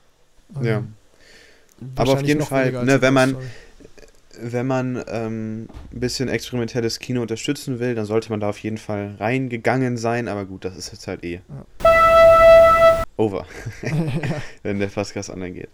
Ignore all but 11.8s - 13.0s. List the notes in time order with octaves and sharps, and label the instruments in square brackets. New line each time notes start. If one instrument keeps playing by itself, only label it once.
[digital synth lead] E5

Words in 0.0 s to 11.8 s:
Ähm, ja. Aber auf jeden Fall, ne, wenn man, wenn man ähm, ein bisschen experimentelles Kino unterstützen will, dann sollte man da auf jeden Fall reingegangen sein. Aber gut, das ist jetzt halt eh ja.